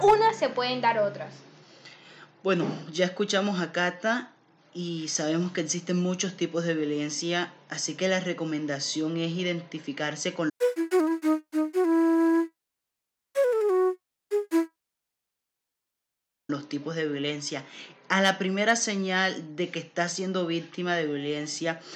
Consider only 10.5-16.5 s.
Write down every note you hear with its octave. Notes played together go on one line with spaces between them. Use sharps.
B4
E4
F#4
D#4
E4
D#4
D#4
F#4
E4
C#5
B4
A4
G#4
F#4
G#4
E4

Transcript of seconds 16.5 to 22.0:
los tipos de violencia A la primera señal de que estás siendo víctima de violencia